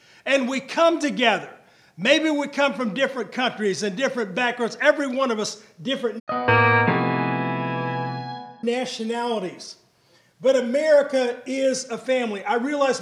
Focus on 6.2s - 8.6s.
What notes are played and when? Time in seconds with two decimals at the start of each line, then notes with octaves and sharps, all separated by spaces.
6.29 B3 D#5
6.48 A2 A#3 B4
6.87 C3 E3 F3 A3 G#5